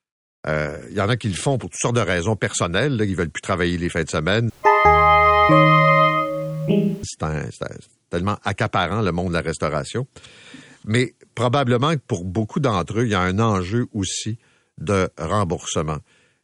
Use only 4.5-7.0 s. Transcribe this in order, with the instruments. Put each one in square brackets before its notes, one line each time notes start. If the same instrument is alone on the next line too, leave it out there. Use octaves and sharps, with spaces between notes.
[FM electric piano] G#4 A5 B5 [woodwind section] D#5 C6
[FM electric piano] D#2 G#4 G#5
D#3 C#5
E3 G3 G#3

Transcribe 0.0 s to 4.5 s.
Il euh, y en a qui le font pour toutes sortes de raisons personnelles. Là, ils veulent plus travailler les fins de semaine.